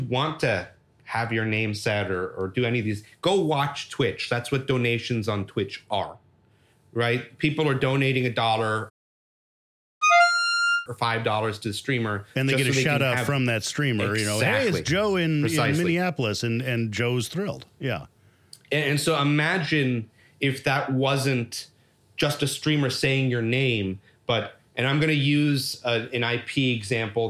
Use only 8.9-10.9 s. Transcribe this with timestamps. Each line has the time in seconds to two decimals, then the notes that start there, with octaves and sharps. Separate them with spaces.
10.02 D#6
10.11 F5
10.20 F6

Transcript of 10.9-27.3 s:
or five dollars to the streamer. And they get a so shout out have, from that streamer. Exactly. You know, hey, it's Joe in, in, Minneapolis and, and Joe's thrilled. Yeah. And, and so imagine if that wasn't just a streamer saying your name, but and I'm going to use a, an IP example